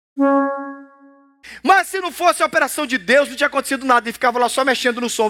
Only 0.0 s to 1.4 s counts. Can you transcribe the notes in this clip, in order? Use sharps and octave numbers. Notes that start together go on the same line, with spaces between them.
C#4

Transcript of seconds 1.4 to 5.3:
Mas se não fosse a operação de Deus, não tinha acontecido nada. Ele ficava lá só mexendo no som.